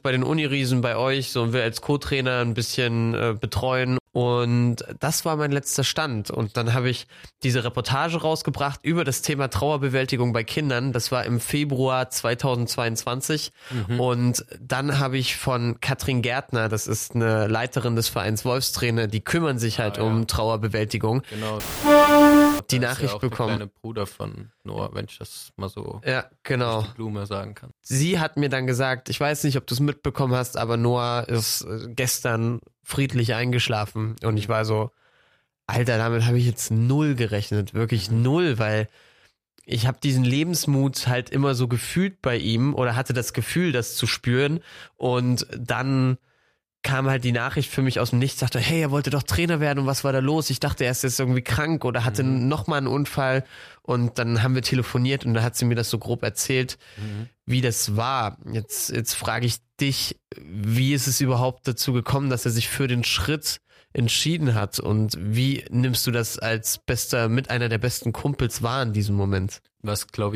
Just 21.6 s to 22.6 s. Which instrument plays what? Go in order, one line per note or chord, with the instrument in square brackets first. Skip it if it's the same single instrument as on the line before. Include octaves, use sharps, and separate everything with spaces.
[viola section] D4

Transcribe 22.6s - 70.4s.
die Nachricht ja bekommen. Der kleine Bruder von Noah, wenn ich das mal so ja, genau. die Blume sagen kann. Sie hat mir dann gesagt, ich weiß nicht, ob du es mitbekommen hast, aber Noah ist äh, gestern friedlich eingeschlafen. Und ich war so, Alter, damit habe ich jetzt null gerechnet, wirklich mhm. null, weil ich habe diesen Lebensmut halt immer so gefühlt bei ihm oder hatte das Gefühl, das zu spüren und dann kam halt die Nachricht für mich aus dem Nichts, sagte, hey, er wollte doch Trainer werden und was war da los? Ich dachte, er ist jetzt irgendwie krank oder hatte mhm. nochmal einen Unfall und dann haben wir telefoniert und da hat sie mir das so grob erzählt, mhm. wie das war. Jetzt, jetzt frage ich dich, wie ist es überhaupt dazu gekommen, dass er sich für den Schritt entschieden hat und wie nimmst du das als bester, mit einer der besten Kumpels wahr in diesem Moment? Was, glaube